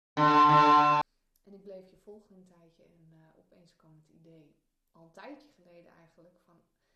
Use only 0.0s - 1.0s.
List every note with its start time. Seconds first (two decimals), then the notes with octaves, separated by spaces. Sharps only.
0.17 D3
0.49 D3